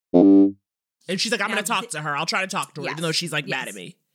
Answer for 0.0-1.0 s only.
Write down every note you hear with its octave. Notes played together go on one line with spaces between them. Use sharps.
F2
G2